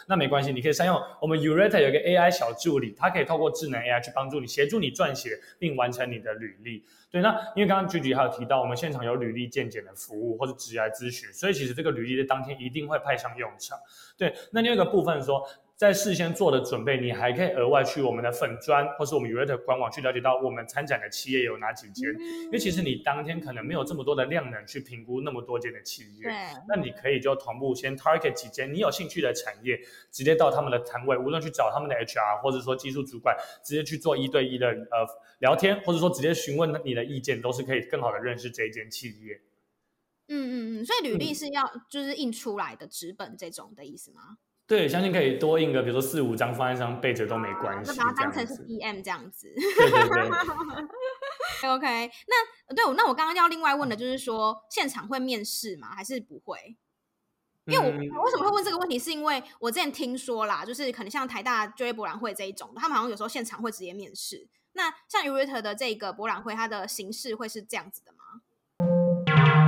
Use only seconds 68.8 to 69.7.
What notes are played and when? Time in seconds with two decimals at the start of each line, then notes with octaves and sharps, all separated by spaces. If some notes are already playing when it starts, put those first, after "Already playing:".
Already playing: F3
69.27 D#3
69.37 C#3
69.46 D#3